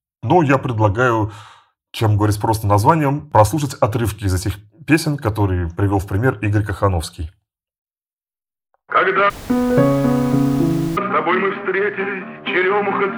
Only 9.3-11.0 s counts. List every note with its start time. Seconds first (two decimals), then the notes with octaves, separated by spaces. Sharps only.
9.50 B3
9.70 B4
9.77 C#3 C#5
10.04 B3
10.32 C#3
10.60 E3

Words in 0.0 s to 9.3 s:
Но я предлагаю, чем говорить просто названием, прослушать отрывки из этих песен, которые привел в пример Игорь Кахановский. Когда